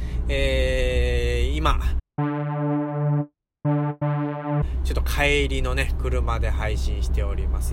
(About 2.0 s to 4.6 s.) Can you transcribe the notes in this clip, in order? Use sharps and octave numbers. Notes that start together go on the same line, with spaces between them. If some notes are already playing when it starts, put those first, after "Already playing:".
D3
D3
D3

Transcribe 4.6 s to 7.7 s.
ちょっと帰りのね、車で配信しております。